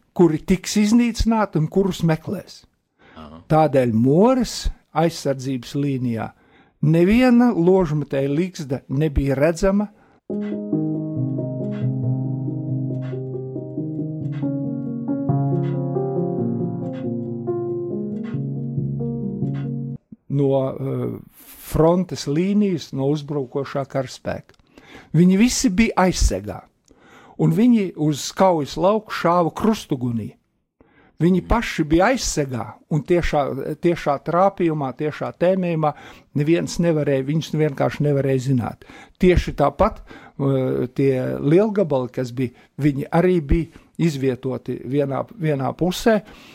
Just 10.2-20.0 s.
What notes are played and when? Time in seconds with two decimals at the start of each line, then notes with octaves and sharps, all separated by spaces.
10.30 G#3
10.52 D#4
10.72 D#3
10.94 D#4
11.16 C3
11.38 D#4
11.60 G#3
11.81 C3
12.03 C3
12.24 D#3
12.47 D#3
12.68 C3
12.90 D#4
13.12 G4
13.34 G4
13.55 D#4
13.77 D#3
13.99 D#3
14.21 C#3
14.42 C#4
14.64 A#3
14.86 A#3
15.08 C#4
15.29 C#3
15.52 F3
15.73 C4
15.95 G4
16.16 F3
16.38 A#2
16.60 F3
16.81 C4
17.04 A#2
17.26 A#2
17.47 F4
17.68 F4
17.90 G#3
18.12 A#3
18.33 C#3
18.56 A#3
18.77 C#2
19.00 A#3
19.21 G3
19.42 C#3
19.64 A#3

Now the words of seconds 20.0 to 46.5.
no uh, frontes līnijas, no uzbrukošā karaspēka. Viņi visi bija aizsegā, un viņi uz kaujas lauku šāva krustugunī. Viņi paši bija aizsegā, un tiešā, tiešā trāpījumā, tiešā tēmējumā neviens nevarēja, viņš vienkārši nevarēja zināt. Tieši tāpat uh, tie lielgabali, kas bija, viņi arī bija izvietoti vienā, vienā pusē,